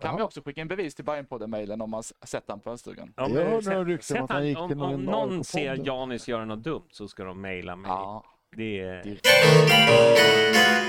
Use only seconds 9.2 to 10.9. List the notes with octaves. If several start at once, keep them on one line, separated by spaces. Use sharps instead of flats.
B4 C5 D5 G5 A5 C#6
D#3 E3 A3
G4 F5 B5
A#2 C#3
A3 E4 D#5 F#5
F4 F#4 G#4 B4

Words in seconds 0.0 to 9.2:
Kan vi också skicka in bevis till Bajenpodden-mailen om man sett han på ölstugan? Ja, Jag men hörde sätt- några rykten om att han gick om, till om någon någon AIK-podden. ser Janis göra något dumt så ska de mejla mig. Ja, Det är Direkt.